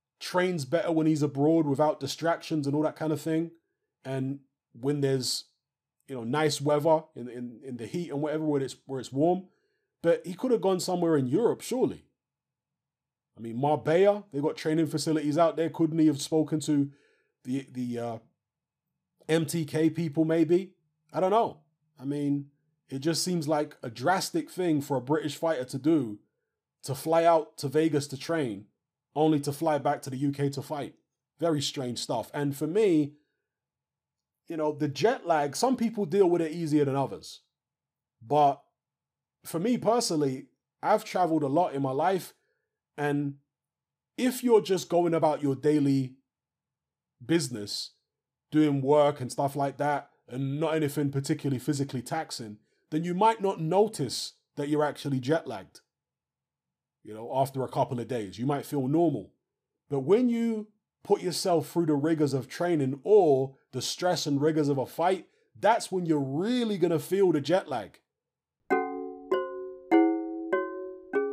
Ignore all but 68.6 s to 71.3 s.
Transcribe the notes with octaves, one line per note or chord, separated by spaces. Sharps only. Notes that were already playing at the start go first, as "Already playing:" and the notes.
C#4 F#4 A4 F#5
F#4 C5
E4 G#4 C5 F#5
F#4 C#5
C#4 G#4